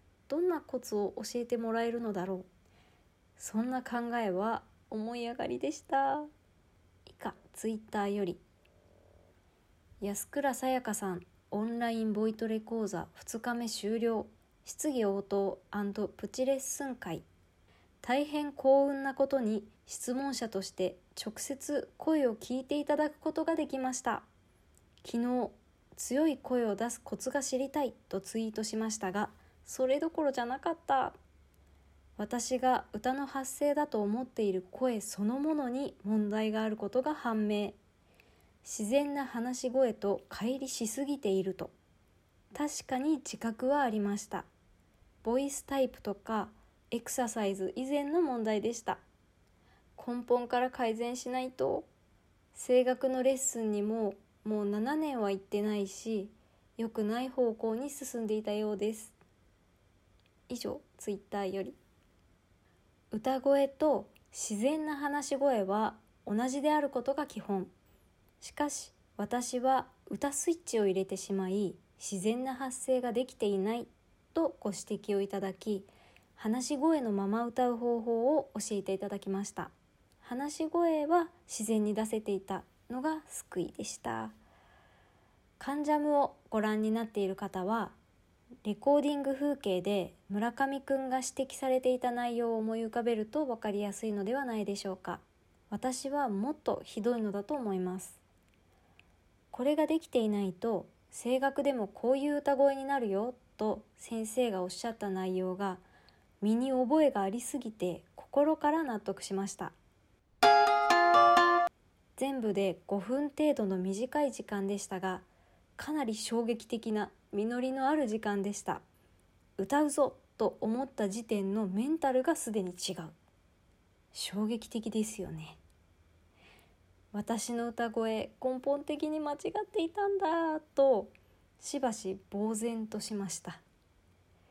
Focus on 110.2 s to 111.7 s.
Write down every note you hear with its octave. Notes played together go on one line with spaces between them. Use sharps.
G#4 F5
G#4
F4
D5
F4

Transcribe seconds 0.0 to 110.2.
どんなコツを教えてもらえるのだろう。そんな考えは思い上がりでした。以下ツイッターより。安倉さやかさんオンラインボイトレ講座2日目終了。質疑応答プチレッスン会。大変幸運なことに質問者として直接声を聞いていただくことができました。昨日強い声を出すコツが知りたいとツイートしましたがそれどころじゃなかった。私が歌の発声だと思っている声そのものに問題があることが判明。自然な話し声と乖離しすぎていると。確かに自覚はありました。ボイスタイプとかエクササイズ以前の問題でした。根本から改善しないと声楽のレッスンにも もう7年は行ってないし 良くない方向に進んでいたようです。以上ツイッターより。歌声と自然な話し声は同じであることが基本。しかし私は歌スイッチを入れてしまい自然な発声ができていないとご指摘をいただき話し声のまま歌う方法を教えていただきました。話し声は自然に出せていた。のが救いでした。カンジャムをご覧になっている方はレコーディング風景で村上くんが指摘されていた内容を思い浮かべると分かりやすいのではないでしょうか。私はもっとひどいのだと思います。これができていないと声楽でもこういう歌声になるよと先生がおっしゃった内容が身に覚えがありすぎて心から納得しました。